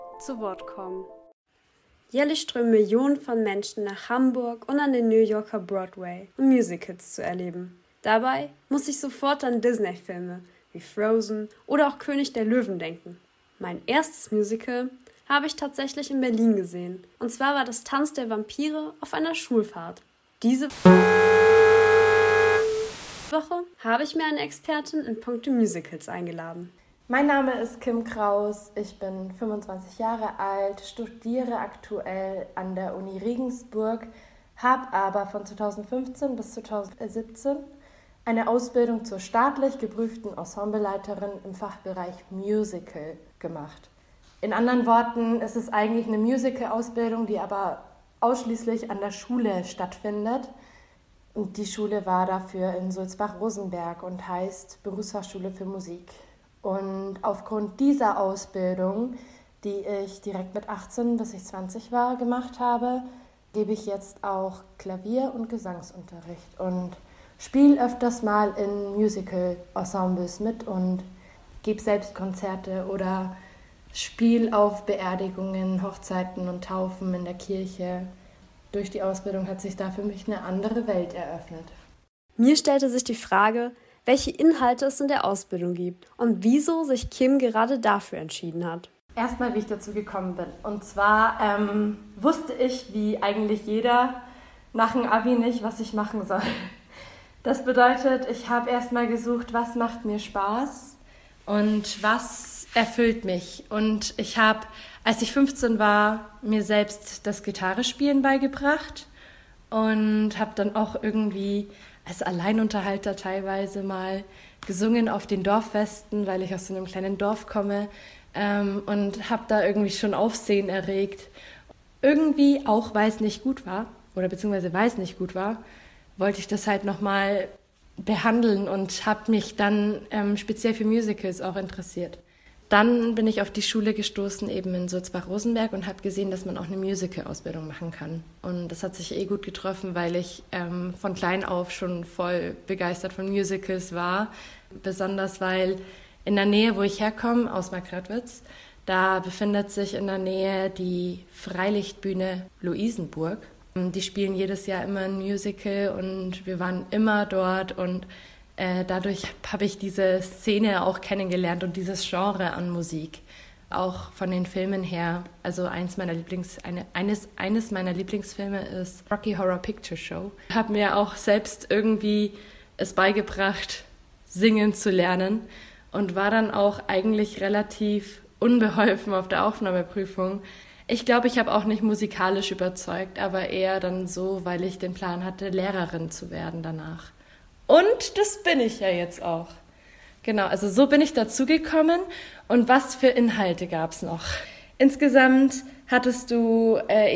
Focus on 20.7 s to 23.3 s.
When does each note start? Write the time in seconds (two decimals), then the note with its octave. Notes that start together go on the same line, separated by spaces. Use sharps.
20.85 G2 F#3 G#4 A4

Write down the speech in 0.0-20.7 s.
zu Wort kommen. Jährlich strömen Millionen von Menschen nach Hamburg und an den New Yorker Broadway, um Musicals zu erleben. Dabei muss ich sofort an Disney-Filme wie Frozen oder auch König der Löwen denken. Mein erstes Musical habe ich tatsächlich in Berlin gesehen. Und zwar war das Tanz der Vampire auf einer Schulfahrt. Diese